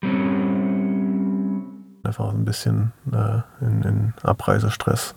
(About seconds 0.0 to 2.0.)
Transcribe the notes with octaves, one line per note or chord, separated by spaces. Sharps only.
G3 C4 C#4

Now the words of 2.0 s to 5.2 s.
einfach ein bisschen äh, in, in Abreisestress,